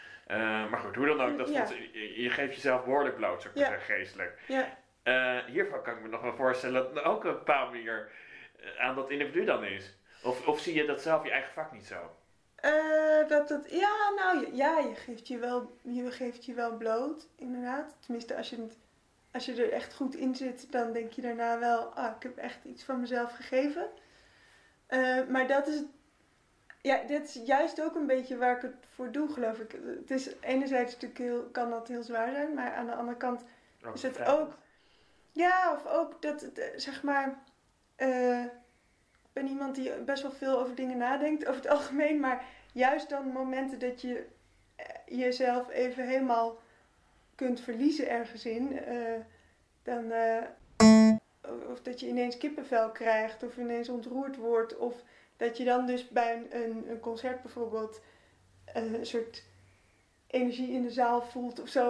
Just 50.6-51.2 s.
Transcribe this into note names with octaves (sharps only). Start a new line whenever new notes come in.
A3